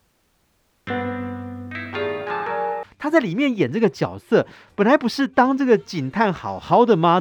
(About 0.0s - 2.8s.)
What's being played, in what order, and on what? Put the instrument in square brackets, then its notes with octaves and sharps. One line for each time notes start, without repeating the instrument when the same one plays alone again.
[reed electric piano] G2 B3 [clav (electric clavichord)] C4 D4
[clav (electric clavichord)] D#4 E4
[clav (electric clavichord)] A2 D#3 F4 [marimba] G4 G#4 D5
[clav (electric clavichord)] D3 F3 G#3 [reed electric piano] G#5 A5
[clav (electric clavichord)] F#3 [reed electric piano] A#4 [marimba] D5 G#5